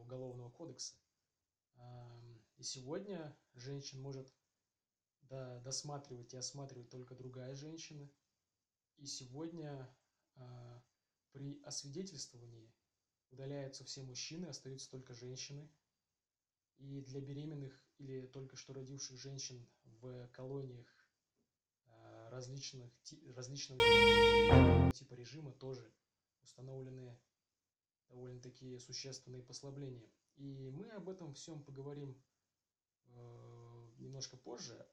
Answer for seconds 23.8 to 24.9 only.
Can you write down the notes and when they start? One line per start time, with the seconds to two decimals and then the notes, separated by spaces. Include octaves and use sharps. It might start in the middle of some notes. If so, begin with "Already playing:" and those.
Already playing: A#1 G#2 A#4
24.49 G1 F2 C3